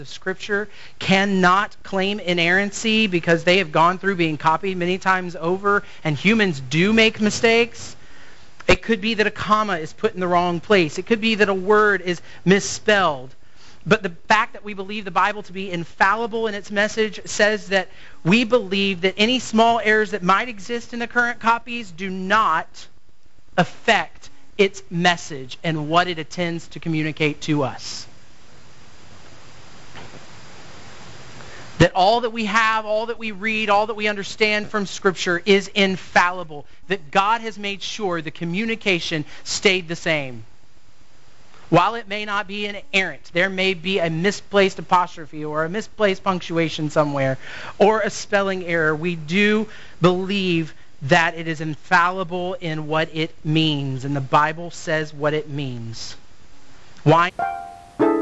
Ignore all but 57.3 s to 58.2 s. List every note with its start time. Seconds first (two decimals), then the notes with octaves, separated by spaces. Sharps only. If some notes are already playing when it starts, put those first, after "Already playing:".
57.39 F5 G5
58.00 D4 E4 G#4 A4 E5